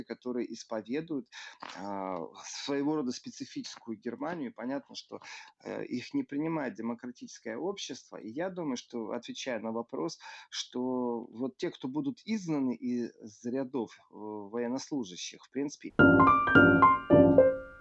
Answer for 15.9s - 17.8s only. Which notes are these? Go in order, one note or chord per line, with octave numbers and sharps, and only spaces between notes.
A1 G2 F3 F6
C6
D6
G6
A1 G2 F3 F6
C6
A1 G2 F3 D5
C5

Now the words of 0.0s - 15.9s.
которые исповедуют своего рода специфическую Германию. Понятно, что э, их не принимает демократическое общество. И я думаю, что, отвечая на вопрос, что вот те, кто будут изгнаны из рядов э, военнослужащих, в принципе,